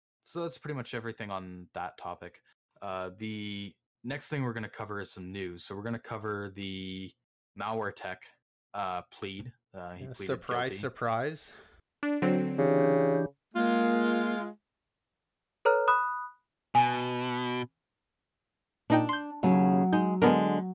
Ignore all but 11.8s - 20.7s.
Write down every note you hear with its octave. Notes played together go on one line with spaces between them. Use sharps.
D4
D3 F#3 C4
C#3 E3 D4 G4
G#3 A#3 F4
A4 B4 C#5 A#5 F6
B5 D#6 F#6
B2 G#5
A#2 D4 D#4 G5
C6 G6
D#2 C#3 F#3
G#3 D#4 G6
D3 G#3 B3 D4 A#4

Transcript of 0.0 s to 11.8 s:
so that's pretty much everything on that topic. Uh, the next thing we're going to cover is some news. So we're going to cover the MalwareTech uh, plead. Uh, he yeah, surprise, guilty. surprise.